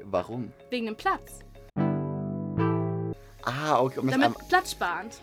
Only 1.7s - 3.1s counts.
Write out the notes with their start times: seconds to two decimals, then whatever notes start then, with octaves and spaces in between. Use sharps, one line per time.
1.76 G2 D3 G3 B3 E4
2.57 A2 E3 A3 E4 G4